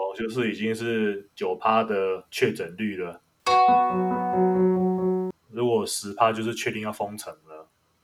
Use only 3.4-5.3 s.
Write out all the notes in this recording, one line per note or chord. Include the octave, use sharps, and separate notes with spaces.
F#4 B4
B3
F#3
B3
F#3
F#3
F#3
F#3